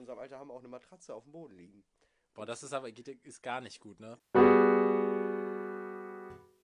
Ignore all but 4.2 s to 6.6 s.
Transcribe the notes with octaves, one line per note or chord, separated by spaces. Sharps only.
G3 B3 F#4 G#4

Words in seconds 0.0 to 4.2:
unserem Alter haben auch eine Matratze auf dem Boden liegen. Boah, das ist aber geht, ist gar nicht gut, ne?